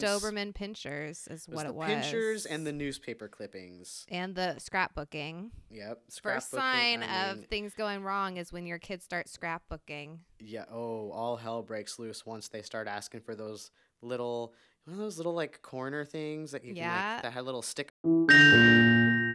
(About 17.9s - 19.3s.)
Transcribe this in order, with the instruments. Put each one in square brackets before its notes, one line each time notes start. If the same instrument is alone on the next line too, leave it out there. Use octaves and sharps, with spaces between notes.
[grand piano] E3
[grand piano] D3 [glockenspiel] G6 A#6 F7
[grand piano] A#2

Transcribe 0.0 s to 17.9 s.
those Doberman pinchers, is It was what the it was. pinchers and the newspaper clippings. and the scrapbooking. Yep. First sign I of things going wrong is when your kids start scrapbooking. yeah. Oh, all hell breaks loose once they start asking for those little, one of those little like corner things that you can like, that had little stick